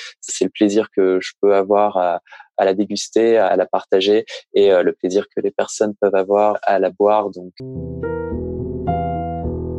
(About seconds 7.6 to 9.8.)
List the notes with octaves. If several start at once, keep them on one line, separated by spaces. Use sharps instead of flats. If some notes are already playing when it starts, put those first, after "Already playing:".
Already playing: C3
E2
E3 A#4
E1
C3
E2 F5
E3
E1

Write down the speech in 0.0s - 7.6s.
c'est le plaisir que je peux avoir à, à la déguster, à la partager et euh, le plaisir que les personnes peuvent avoir à la boire. Donc